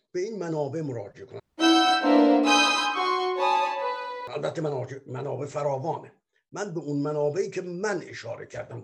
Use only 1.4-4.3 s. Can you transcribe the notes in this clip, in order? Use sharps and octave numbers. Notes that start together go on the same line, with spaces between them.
E4 F#5 E6 G6
A#3 B3 D4 C5 E5
G#5 B5 C6 D#6 E6 G6
F#4 C6 C#6
C#5 G#5 A5 B5 D#6
B4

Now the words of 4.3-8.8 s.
البته منابع فراوانه. من به اون منابعی که من اشاره کردم